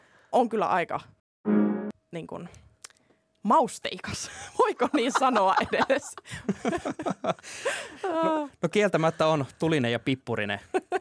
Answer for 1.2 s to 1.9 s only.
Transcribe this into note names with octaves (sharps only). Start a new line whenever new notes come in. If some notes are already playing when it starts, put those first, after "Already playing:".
G#1 G#2 F#3 G#3 A#3 C#4